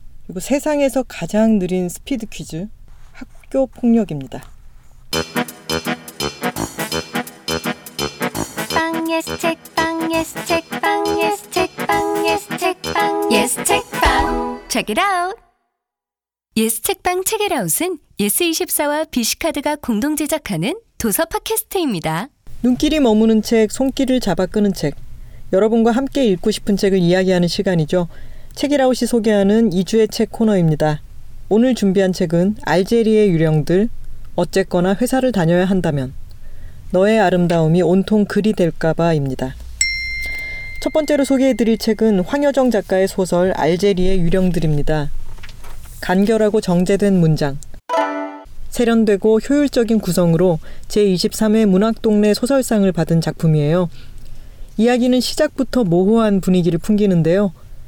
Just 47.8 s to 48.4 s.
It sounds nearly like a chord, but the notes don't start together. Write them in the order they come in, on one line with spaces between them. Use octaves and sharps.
B4 E5 D4 G4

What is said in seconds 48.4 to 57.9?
세련되고 효율적인 구성으로 제23회 문학동네 소설상을 받은 작품이에요. 이야기는 시작부터 모호한 분위기를 풍기는데요.